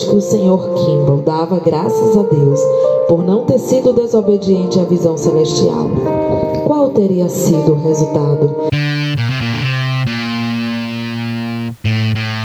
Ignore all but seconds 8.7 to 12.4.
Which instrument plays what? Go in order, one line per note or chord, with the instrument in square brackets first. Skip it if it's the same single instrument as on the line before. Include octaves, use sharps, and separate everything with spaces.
[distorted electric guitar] D3
A#2
C3
A#2
D3
C3
A#2
A2
A2